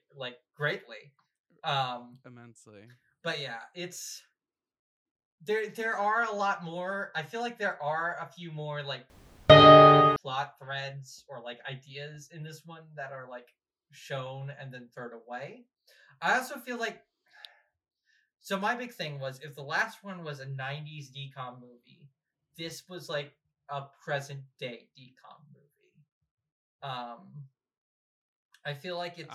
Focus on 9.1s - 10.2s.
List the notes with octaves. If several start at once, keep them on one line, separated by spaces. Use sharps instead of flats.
D3 G4 G#4 D#5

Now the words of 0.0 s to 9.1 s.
like greatly. Um, immensely. but yeah, it's there. There are a lot more. I feel like there are a few more like